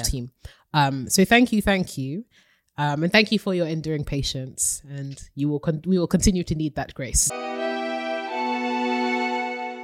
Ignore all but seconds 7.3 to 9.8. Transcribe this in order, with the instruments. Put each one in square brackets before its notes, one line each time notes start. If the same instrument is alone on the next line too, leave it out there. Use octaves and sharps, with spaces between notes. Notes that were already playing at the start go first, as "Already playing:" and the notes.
Already playing: [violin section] B3 E4 G4 D#5 F#5
E5 G5
B3 F#4 A4 F#5 A5